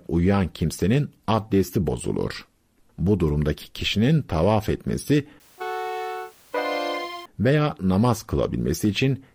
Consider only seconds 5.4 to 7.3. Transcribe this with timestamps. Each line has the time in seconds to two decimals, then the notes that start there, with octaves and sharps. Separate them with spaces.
5.59 F#4 A4
6.54 D4 F4 B4 C5 D#5 F#5 C6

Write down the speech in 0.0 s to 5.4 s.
uyuyan kimsenin abdesti bozulur. Bu durumdaki kişinin tavaf etmesi